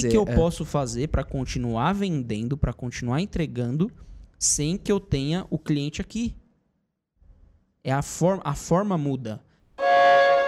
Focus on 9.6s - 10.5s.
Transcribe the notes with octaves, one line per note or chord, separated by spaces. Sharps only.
C#5 F5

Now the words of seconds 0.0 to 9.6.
O que, que eu é. posso fazer para continuar vendendo, para continuar entregando, sem que eu tenha o cliente aqui? É a, forma, a forma muda,